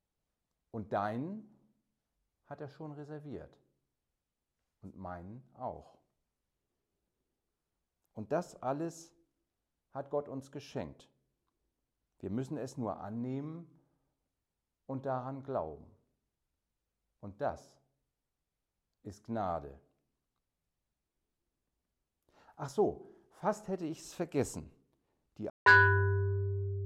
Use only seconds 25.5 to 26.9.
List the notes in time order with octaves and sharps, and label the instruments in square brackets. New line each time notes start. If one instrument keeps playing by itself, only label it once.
[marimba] G2 F#6 G#6